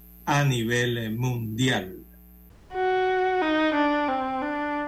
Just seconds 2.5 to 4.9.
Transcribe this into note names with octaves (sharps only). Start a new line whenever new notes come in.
F#4
D#4
D4
C4
D4